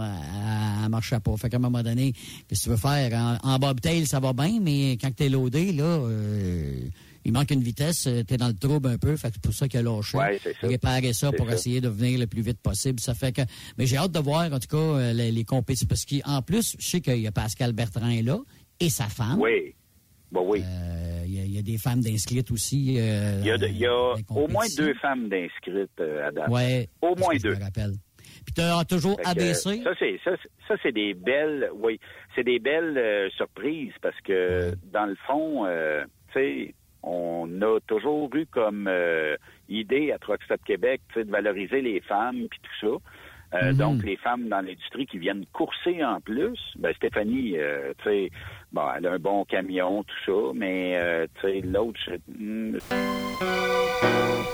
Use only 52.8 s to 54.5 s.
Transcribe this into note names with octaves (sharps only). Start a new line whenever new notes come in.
G3 B3 C6
F#3 B4 F#5 D6
A#2 F#3 D#4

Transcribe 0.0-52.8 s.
elle, elle, marchait pas. Fait qu'à un moment donné, qu'est-ce que tu veux faire? En, en bobtail, ça va bien, mais quand t'es loadé, là, euh, il manque une vitesse, euh, t'es dans le trouble un peu, fait que c'est pour ça qu'il a lâché. Ouais, ça. Réparer ça pour essayer de venir le plus vite possible. Ça fait que, mais j'ai hâte de voir, en tout cas, les, les compétitions, parce qu'en plus, je sais qu'il y a Pascal Bertrand là, et sa femme. Oui. Bon, oui. Euh, il y, y, a des femmes d'inscrites aussi. Euh, il y a, y a au moins deux femmes d'inscrites euh, à date. Ouais. Au moins deux. Je me rappelle. Puis tu as toujours Fait que, ça, c'est ça, c'est- ça, c'est des belles, oui, c'est des belles euh, surprises parce que dans le fond, euh, tu sais, on a toujours eu comme euh, idée à Truck Stop Québec, tu sais, de valoriser les femmes puis tout ça. Euh, Mhm. Donc, les femmes dans l'industrie qui viennent courser en plus, ben Stéphanie, euh, tu sais, bon, elle a un bon camion, tout ça, mais euh, tu sais, l'autre, je, hmm,